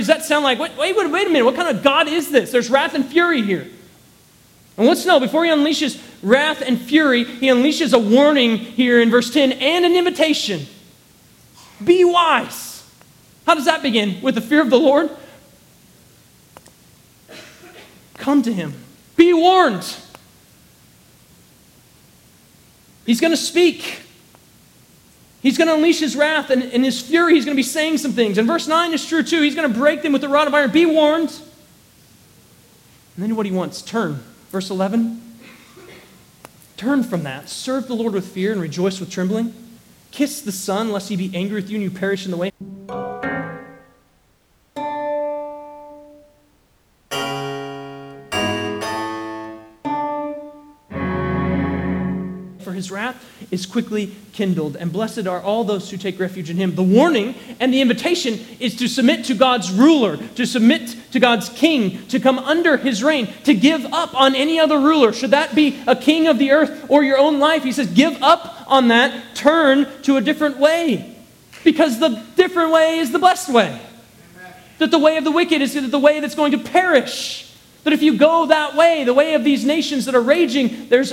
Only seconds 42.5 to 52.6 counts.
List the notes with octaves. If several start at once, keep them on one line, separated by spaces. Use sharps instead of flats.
G3
C#3 B4 F#5 C#6 D6
E2 A2 C4 C#4
D4
C#3 A#4 G5 B5
G#2 B2 E4 A#5
A2 A3 D#6
D4
E2 C#3 F#3